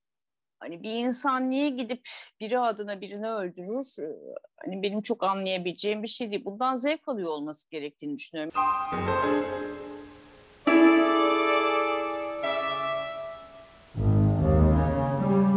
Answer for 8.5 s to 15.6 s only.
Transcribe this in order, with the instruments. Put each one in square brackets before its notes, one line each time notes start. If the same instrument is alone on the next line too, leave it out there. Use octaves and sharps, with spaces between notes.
[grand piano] G5 C6 D#6 E7
F#1
A4 C5
D4 G#4
[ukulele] E4 [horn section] G#4 A4 D5
[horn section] C#3 D5 E5
[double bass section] G#1
D#2
C#3
G3